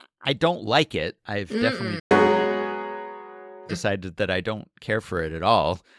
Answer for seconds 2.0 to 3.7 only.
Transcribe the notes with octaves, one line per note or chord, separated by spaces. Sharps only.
F#3 G#3 B3 C#4 G#4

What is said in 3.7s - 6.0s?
decided that I don't care for it at all.